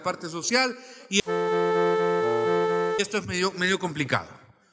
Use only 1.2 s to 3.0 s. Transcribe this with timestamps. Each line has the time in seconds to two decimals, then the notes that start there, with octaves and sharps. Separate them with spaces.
1.27 F3 A4
1.51 F3
1.74 F3
1.98 F3
2.21 A#2
2.45 F3
2.68 F3